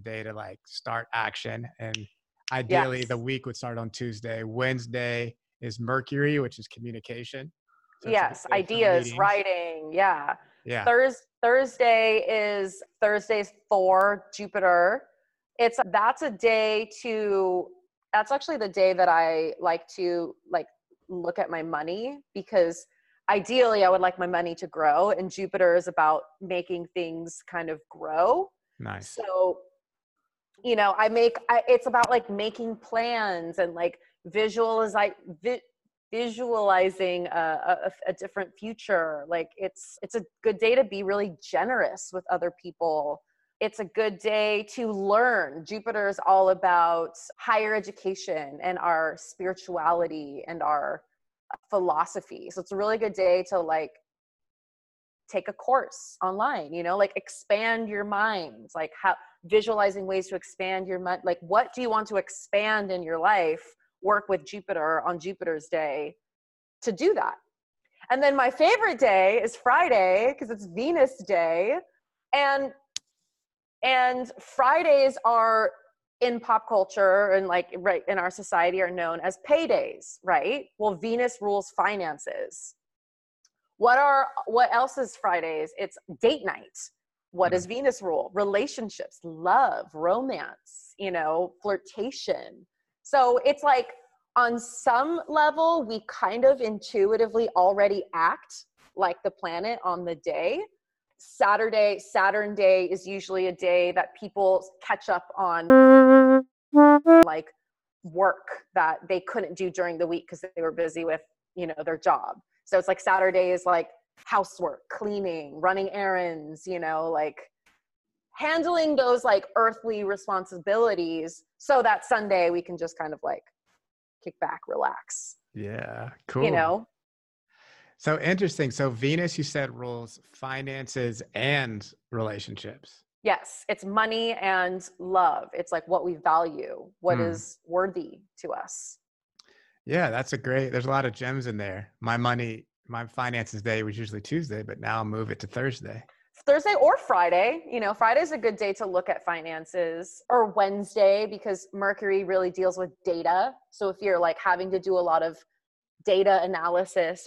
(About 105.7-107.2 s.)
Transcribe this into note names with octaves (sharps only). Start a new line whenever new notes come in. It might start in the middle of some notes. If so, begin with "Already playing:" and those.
Already playing: C4
D4
E4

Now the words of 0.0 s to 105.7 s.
day to like start action and Ideally, yes. the week would start on Tuesday. Wednesday is Mercury, which is communication. So yes, ideas, writing. Yeah. Yeah. Thurs- Thursday is Thursday's for Jupiter. It's that's a day to that's actually the day that I like to like look at my money because ideally I would like my money to grow and Jupiter is about making things kind of grow. Nice. So you know i make I, it's about like making plans and like visualize like vi- visualizing a, a, a, different future like it's it's a good day to be really generous with other people it's a good day to learn. Jupiter is all about higher education and our spirituality and our philosophy. So it's a really good day to like take a course online you know like expand your mind like how visualizing ways to expand your mind. Like what do you want to expand in your life? Work with jupiter on jupiter's day to do that. And then my favorite day is friday because it's venus day. And and fridays are in pop culture and like right in our society are known as paydays right well venus rules finances what are what else is Fridays? It's date night. What does mm-hmm. Venus rule? Relationships, love, romance, you know, flirtation. So it's like on some level, we kind of intuitively already act like the planet on the day. Saturday, Saturn day is usually a day that people catch up on